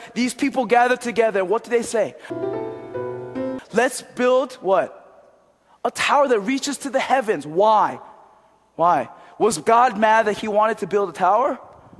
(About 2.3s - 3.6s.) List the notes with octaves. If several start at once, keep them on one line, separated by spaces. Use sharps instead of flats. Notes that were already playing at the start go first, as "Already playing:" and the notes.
Already playing: B2 D4 E4 F4
G4
A4
B2 B4
C4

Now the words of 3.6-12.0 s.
Let's build what? A tower that reaches to the heavens. Why? Why? Was God mad that he wanted to build a tower?